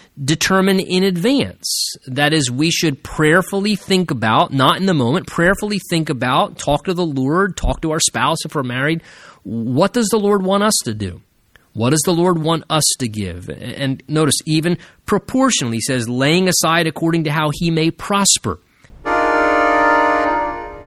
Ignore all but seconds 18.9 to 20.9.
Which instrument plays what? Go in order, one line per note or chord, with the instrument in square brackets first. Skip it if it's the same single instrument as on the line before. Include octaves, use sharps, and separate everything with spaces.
[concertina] D4 D#4 F4 G#4 A#4 D5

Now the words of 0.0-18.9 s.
determine in advance. That is, we should prayerfully think about, not in the moment, prayerfully think about, talk to the Lord, talk to our spouse if we're married. What does the Lord want us to do? What does the Lord want us to give? And notice, even proportionally, says, laying aside according to how he may prosper.